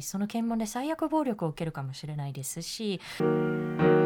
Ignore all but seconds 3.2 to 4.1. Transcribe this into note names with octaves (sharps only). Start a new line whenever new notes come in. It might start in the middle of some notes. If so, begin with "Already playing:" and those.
Already playing: D#3 F#3 A#3
D#3 F#3 A#3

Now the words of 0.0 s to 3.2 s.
しその検問で最悪暴力を受けるかもしれないですし、